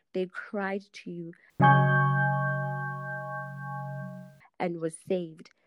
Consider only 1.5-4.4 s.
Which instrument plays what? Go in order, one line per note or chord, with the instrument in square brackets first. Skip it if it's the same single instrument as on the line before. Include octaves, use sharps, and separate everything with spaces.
[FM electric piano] C#3 F#3 D#5 G#5 C#6 G6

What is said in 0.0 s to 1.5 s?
They cried to you